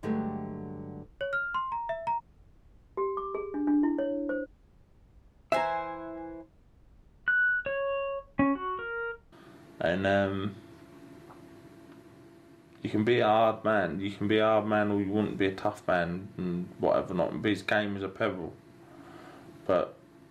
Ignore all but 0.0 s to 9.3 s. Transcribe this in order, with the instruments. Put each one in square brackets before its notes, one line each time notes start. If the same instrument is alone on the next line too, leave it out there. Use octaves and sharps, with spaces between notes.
[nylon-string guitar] G2 D3 F#3 G#3 A3 G4
[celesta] C#5
F6
C6
A#5
E5
A#5
[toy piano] G4
D6
G#4
D4
D4
E4
C#5
C5
[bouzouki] E3 C5 G#5 [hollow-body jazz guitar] E5 A#5
[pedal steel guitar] F#6
C#5
C#4
F#4
A#4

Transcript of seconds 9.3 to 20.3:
and um. You can be a hard man. You can be a hard man, or you wouldn't be a tough man, and whatever not. But his game is a pebble. but